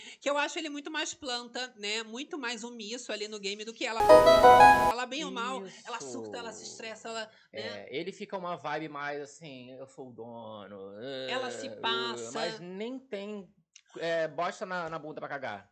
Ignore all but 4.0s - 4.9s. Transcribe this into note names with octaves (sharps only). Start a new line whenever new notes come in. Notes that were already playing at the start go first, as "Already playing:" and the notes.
Already playing: G#4 G#5
B4 D#5 B5
E5
B4 F#5 B5
G#5